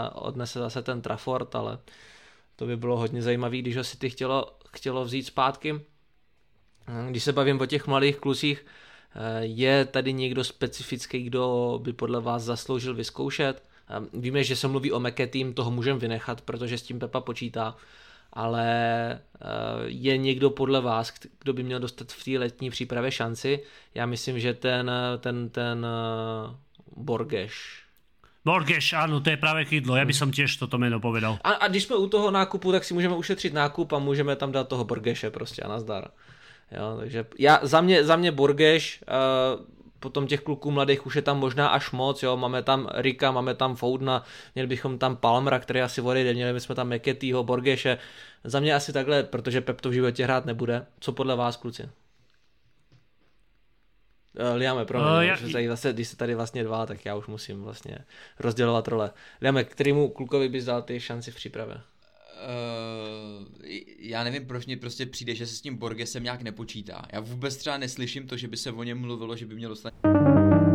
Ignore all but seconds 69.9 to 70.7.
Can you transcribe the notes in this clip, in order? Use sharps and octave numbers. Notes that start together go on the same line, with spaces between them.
G2 D#4
D4
D3
C#4
G2 D#4
E3 D4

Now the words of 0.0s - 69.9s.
odnese zase ten Trafford, ale to by bylo hodně zajímavé, když ho si ty chtělo, chtělo vzít zpátky. Když se bavím o těch mladých klusích, eh, je tady někdo specifický, kdo by podle vás zasloužil vyzkoušet? Víme, že se mluví o Meketým, toho můžeme vynechat, protože s tím Pepa počítá, ale eh, je někdo podle vás, kdo by měl dostat v té letní přípravě šanci? Já myslím, že ten, ten, ten eh, Borgeš, Borgeš, áno, to je práve chydlo, ja by som tiež toto meno povedal. A, a když jsme u toho nákupu, tak si můžeme ušetřit nákup a můžeme tam dát toho Borgeše prostě a nazdar. Jo, takže já, za mě, za mě Borgeš, uh, potom těch kluků mladých už je tam možná až moc, jo, máme tam Rika, máme tam Foudna, měli bychom tam Palmera, který asi odejde, měli bychom tam Meketýho, Borgeše, za mě asi takhle, protože Pep to v životě hrát nebude. Co podle vás, kluci? Uh, Liame, pro mě, uh, já... tady vlastně, když se tady vlastně dva, tak já už musím vlastně rozdělovat role. Liame, kterému klukovi bys dal ty šanci v přípravě? Uh, já nevím, proč mě prostě přijde, že se s tím Borgesem nějak nepočítá. Já vůbec třeba neslyším to, že by se o něm mluvilo, že by měl dostat